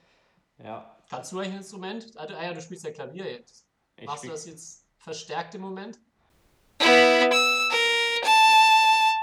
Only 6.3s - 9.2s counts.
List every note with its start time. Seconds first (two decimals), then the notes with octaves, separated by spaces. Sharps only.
6.80 B3 E4
7.32 E6
7.70 A#4
8.24 A5